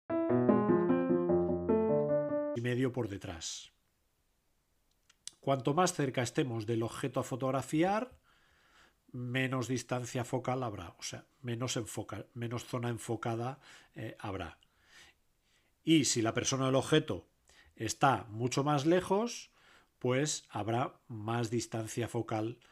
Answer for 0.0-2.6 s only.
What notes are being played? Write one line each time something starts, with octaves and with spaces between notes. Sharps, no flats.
E4
B2
G#3
F3
C4
F3
F2
F2
A3
D3
D4
D4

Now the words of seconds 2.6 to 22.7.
y medio por detrás. Cuanto más cerca estemos del objeto a fotografiar, menos distancia focal habrá, o sea, menos, menos zona enfocada eh, habrá. Y si la persona del objeto está mucho más lejos, pues habrá más distancia focal